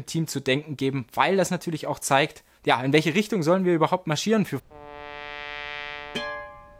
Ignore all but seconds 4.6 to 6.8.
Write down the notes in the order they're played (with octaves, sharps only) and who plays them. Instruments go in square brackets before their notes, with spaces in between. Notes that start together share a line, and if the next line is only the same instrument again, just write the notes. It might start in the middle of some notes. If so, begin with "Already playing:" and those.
[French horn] D3
[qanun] D5 G#5 C6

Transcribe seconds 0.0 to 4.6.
Team zu denken geben, weil das natürlich auch zeigt, ja, in welche Richtung sollen wir überhaupt marschieren für